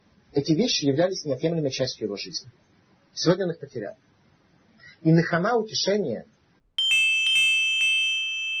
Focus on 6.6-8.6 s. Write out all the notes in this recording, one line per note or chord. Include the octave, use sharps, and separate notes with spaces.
G7
E7
G7
E7
E7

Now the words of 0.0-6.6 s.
эти вещи являлись неотъемлемой частью его жизни. Сегодня он их потерял. И нахана утешение